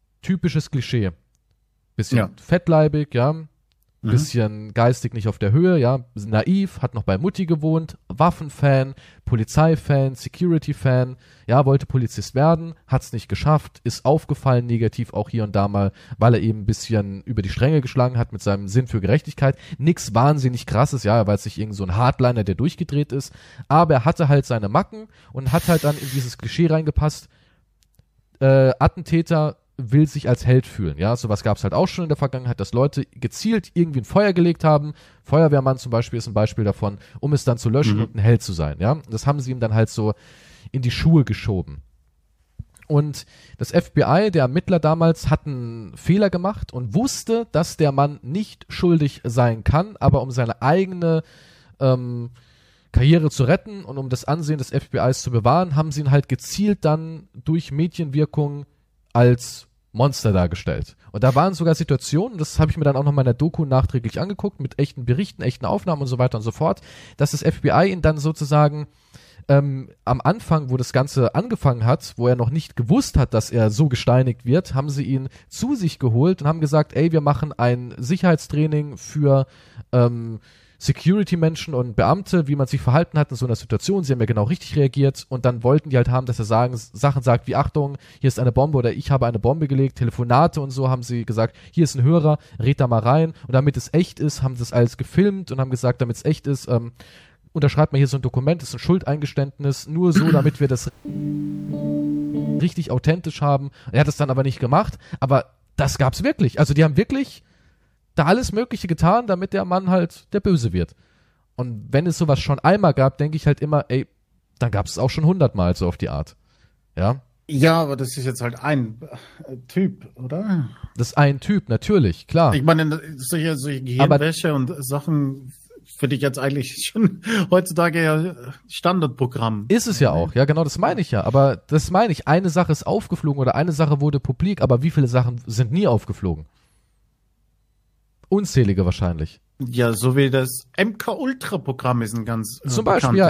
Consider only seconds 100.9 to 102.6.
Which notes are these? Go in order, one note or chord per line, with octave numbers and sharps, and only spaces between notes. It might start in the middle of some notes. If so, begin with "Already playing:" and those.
D3 G3 D4
D3 A3 D4
D3 A3 D4